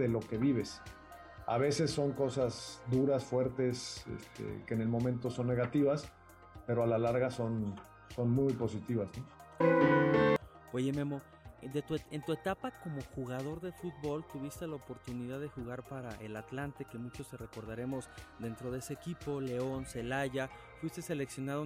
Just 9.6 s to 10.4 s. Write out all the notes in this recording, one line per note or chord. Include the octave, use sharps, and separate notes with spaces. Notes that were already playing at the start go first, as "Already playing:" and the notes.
Already playing: E3 C4 C#4 B4
D3
A3 C5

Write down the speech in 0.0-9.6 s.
de lo que vives. A veces son cosas duras, fuertes, este, que en el momento son negativas, pero a la larga son, son muy positivas. ¿no?